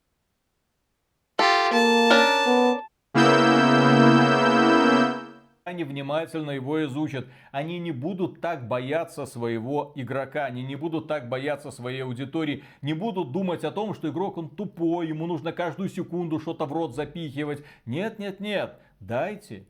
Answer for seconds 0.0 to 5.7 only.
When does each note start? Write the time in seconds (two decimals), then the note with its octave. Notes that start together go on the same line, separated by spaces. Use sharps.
1.39 F4 G4 A4
1.73 A#3 A5
2.10 C#4 D4 A#4
2.46 B3
3.14 C#3 A#3 B3 E4 E6 G6